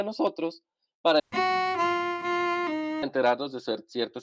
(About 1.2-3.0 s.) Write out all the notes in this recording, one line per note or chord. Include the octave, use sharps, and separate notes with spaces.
F#4
F4
F4
D#4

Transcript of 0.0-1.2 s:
nosotros para